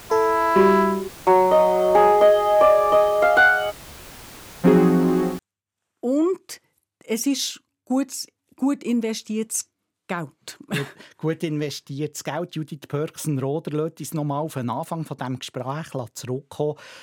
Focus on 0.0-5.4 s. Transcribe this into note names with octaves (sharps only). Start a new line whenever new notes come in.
E4 A4
G3 F#4 G4
F#3
D#5
G#4
D#5
D5
D#5
F5
F#5
F3 F#3 C4 D#4 F#4 G#4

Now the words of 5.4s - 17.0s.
und es ist gut, gut investiertes Geld. Gut investiertes Geld. Judith Pörksen-Roder lässt uns nochmal auf den Anfang von diesem Gespräch zurückkommen.